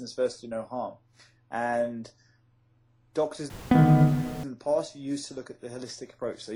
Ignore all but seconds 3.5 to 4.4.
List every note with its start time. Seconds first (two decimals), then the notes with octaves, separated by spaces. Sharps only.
3.71 B3
3.75 D#3
3.79 D3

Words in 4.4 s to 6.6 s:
in the past used to look at the holistic approach. They